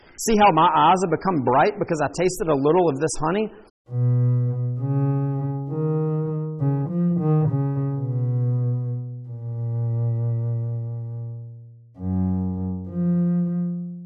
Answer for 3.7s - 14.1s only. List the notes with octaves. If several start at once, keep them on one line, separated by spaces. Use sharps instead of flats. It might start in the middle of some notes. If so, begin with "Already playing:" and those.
B2
C#3
D#3
C#3
F3
D#3
C#3
B2
A#2
F#2
F3